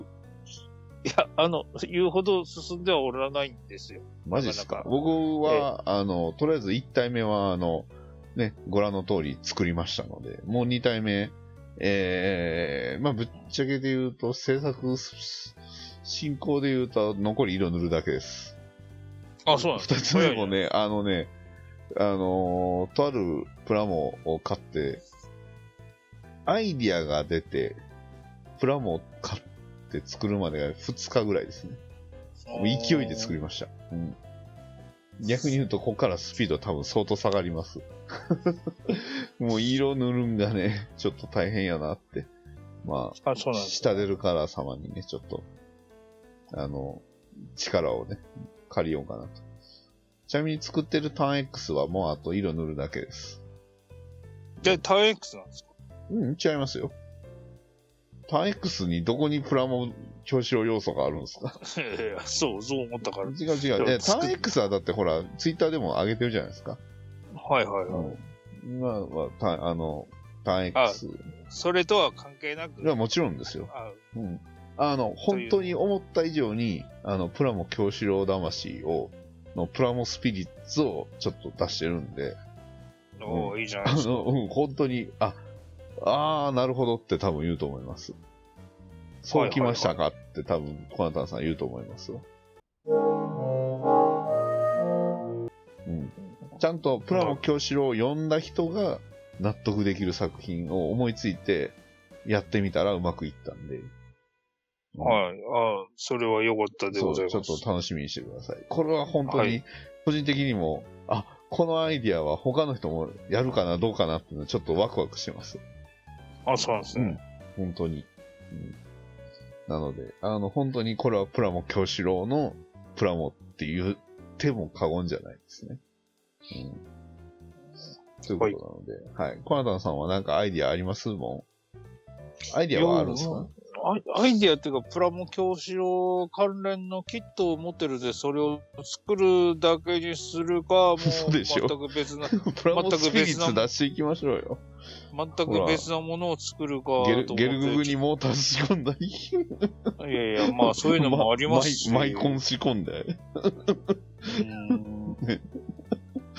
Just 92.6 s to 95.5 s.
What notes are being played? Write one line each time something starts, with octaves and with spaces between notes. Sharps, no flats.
D#3 G#3 C#4 A#4
C3
D#3 G#3 C#4
A#2 D#5
F3 A#3
A#2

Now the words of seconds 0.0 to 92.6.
いや、あの、言うほど進んではおらないんですよ。マジですか？僕 は、あの、とりあえず1体目は、あの、ね、ご覧の通り作りましたので、もう2体目、えー、まあ、ぶっちゃけで言うと、制作進行で言うと、残り色塗るだけです。あ、そうなんです二つ目もね、あのね、あのーとあるプラモを買って、アイディアが出て、プラモを買っ て作るまでが2日ぐらいですね。勢いで作りました。うん。逆に言うと、ここからスピード多分相当下がります。もう色塗るんがね、ちょっと大変やなって。まあ、あ、そうなん。下出るカラー様にね、ちょっと、あの、力をね、借りようかなと。ちなみに作ってるターン X はもうあと色塗るだけです。で、ターン X なんですか？うん、違いますよ。ターン X にどこにプラモ 教師用要素があるんですか？そう、そう思ったから。違う違う。えターン X はだってほら、ツイッターでも上げてるじゃないですか？はいはいはい。うん。今は、たあの、ターン X。それとは関係なく。いや、もちろんですよ。あうん。あの、本当に思った以上に、あの、プラモ教師郎魂を、のプラモスピリッツをちょっと出してるんで、おーいいじゃないですか。あの、うん、本当に、あ、あー、なるほどって多分言うと思います。そうきましたかって多分、コナタンさん言うと思いますよ。